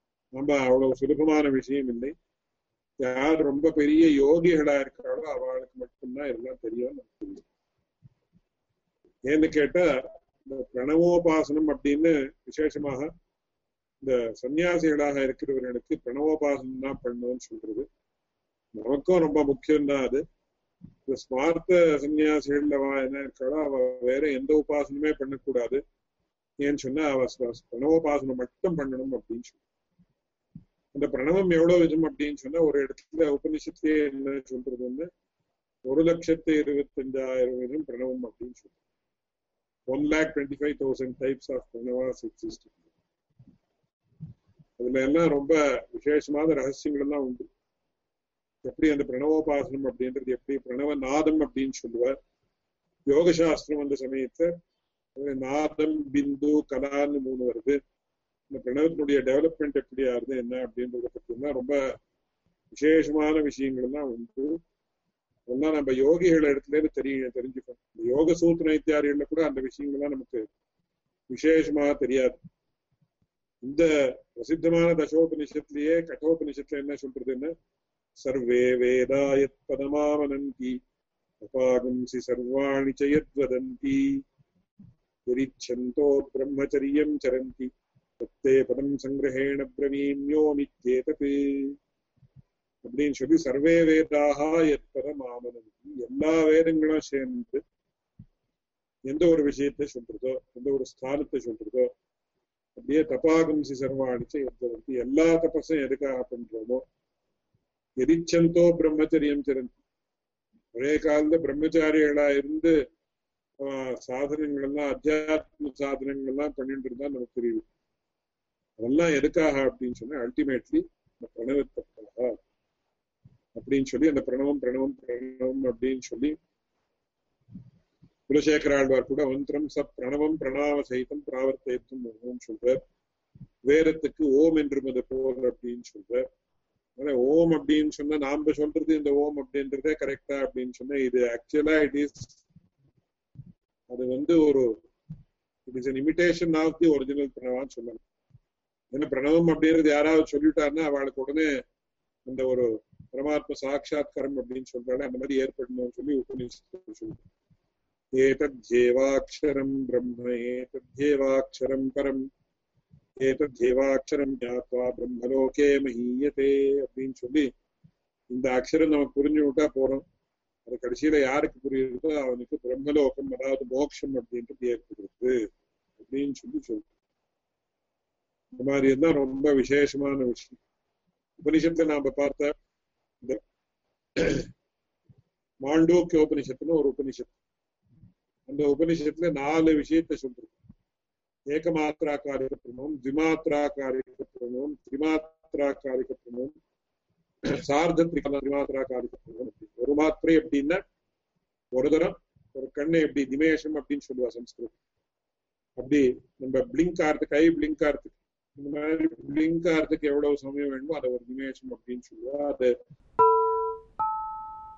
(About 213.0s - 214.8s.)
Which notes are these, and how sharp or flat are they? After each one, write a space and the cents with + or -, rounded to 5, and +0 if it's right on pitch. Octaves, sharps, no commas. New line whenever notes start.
A4 +25 B5 +0 E6 +40
A5 -15 E6 -30